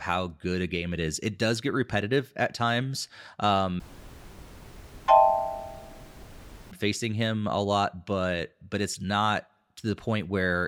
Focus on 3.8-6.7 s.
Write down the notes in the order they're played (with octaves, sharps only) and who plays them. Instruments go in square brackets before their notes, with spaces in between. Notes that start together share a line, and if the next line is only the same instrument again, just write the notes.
[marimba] D#5 E5 G5 A5 C6